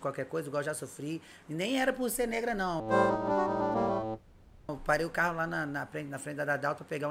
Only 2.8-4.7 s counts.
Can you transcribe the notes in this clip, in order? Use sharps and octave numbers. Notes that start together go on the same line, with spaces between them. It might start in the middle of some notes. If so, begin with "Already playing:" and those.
Already playing: A2
G3 C5
D#4
G3
D4
F#4
A2 D#4
D4
G3 A#3
A3